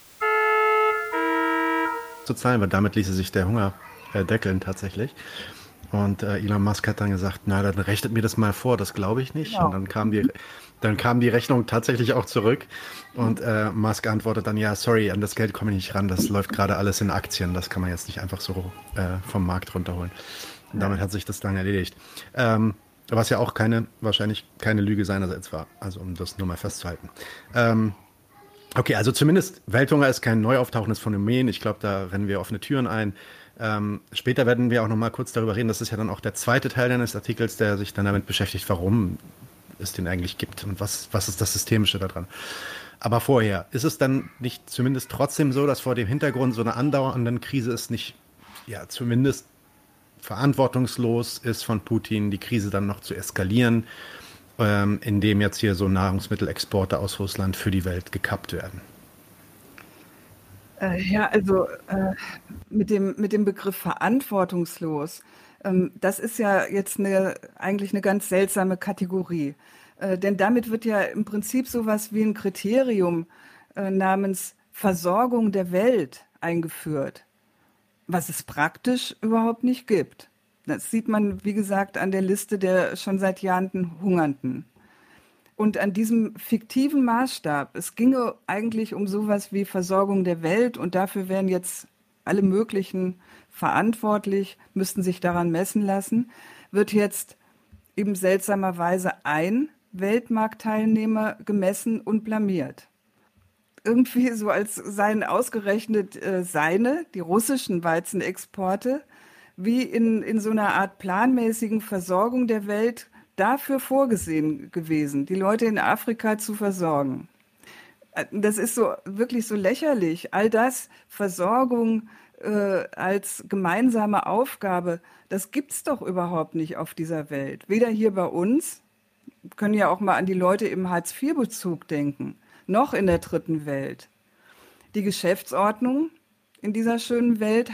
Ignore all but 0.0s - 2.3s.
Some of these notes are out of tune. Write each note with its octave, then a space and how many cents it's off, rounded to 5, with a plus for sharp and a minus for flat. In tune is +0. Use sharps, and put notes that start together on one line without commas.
A4 -30 F5 -15
E4 -20 A#4 +0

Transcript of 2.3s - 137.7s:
zu zahlen, weil damit ließe sich der Hunger äh, deckeln tatsächlich. Und äh, Elon Musk hat dann gesagt, na, dann rechnet mir das mal vor, das glaube ich nicht. Genau. Und dann kam die, dann kam die Rechnung tatsächlich auch zurück. Und äh, Musk antwortet dann, ja, sorry, an das Geld komme ich nicht ran, das läuft gerade alles in Aktien, das kann man jetzt nicht einfach so äh, vom Markt runterholen. Und damit hat sich das dann erledigt. Ähm, was ja auch keine, wahrscheinlich keine Lüge seinerseits war. Also um das nur mal festzuhalten. Ähm, okay, also zumindest Welthunger ist kein neu auftauchendes Phänomen. Ich glaube, da rennen wir offene Türen ein. Ähm, später werden wir auch noch mal kurz darüber reden. Das ist ja dann auch der zweite Teil deines Artikels, der sich dann damit beschäftigt, warum es den eigentlich gibt und was, was ist das Systemische daran. Aber vorher, ist es dann nicht zumindest trotzdem so, dass vor dem Hintergrund so einer andauernden Krise ist nicht, ja, zumindest verantwortungslos ist von Putin, die Krise dann noch zu eskalieren, ähm, indem jetzt hier so Nahrungsmittelexporte aus Russland für die Welt gekappt werden? Äh, ja, also äh, mit, dem, mit dem Begriff verantwortungslos, ähm, das ist ja jetzt eine, eigentlich eine ganz seltsame Kategorie. Äh, denn damit wird ja im Prinzip sowas wie ein Kriterium äh, namens Versorgung der Welt eingeführt, was es praktisch überhaupt nicht gibt. Das sieht man, wie gesagt, an der Liste der schon seit Jahren Hungernden. Und an diesem fiktiven Maßstab, es ginge eigentlich um sowas wie Versorgung der Welt und dafür wären jetzt alle möglichen verantwortlich, müssten sich daran messen lassen, wird jetzt eben seltsamerweise ein Weltmarktteilnehmer gemessen und blamiert. Irgendwie so als seien ausgerechnet äh, seine, die russischen Weizenexporte, wie in, in so einer Art planmäßigen Versorgung der Welt dafür vorgesehen gewesen, die Leute in Afrika zu versorgen. Äh, das ist so wirklich so lächerlich. All das, Versorgung äh, als gemeinsame Aufgabe, das gibt's doch überhaupt nicht auf dieser Welt. Weder hier bei uns, können ja auch mal an die Leute im Hartz-IV-Bezug denken, noch in der dritten Welt. Die Geschäftsordnung in dieser schönen Welt